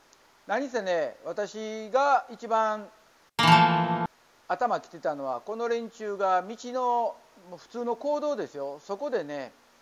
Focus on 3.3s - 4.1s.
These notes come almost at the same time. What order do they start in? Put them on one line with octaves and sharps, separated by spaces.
A#3 E3 F3 A3